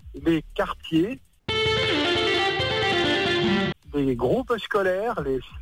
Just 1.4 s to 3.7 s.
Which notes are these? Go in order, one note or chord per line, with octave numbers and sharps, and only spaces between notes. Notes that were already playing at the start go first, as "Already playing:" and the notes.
A4
A4
C5
A4
D4
F4
A4
G4
F4
G4
C5
A4
G4
F4
D4
G4
F4
A3
G3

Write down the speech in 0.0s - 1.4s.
les quartiers,